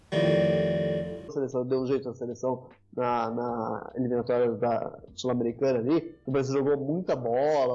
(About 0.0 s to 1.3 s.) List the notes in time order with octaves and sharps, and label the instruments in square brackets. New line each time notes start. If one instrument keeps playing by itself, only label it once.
[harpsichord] F2 A2 D#3 G3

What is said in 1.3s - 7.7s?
seleção, deu um jeito na seleção na, na eliminatória da Sul-Americana ali, o Brasil jogou muita bola,